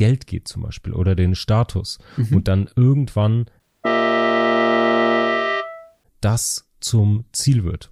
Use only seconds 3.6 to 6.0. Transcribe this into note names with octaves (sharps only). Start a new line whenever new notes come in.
A#2 G4 D#5 E5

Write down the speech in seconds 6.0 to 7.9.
das zum Ziel wird.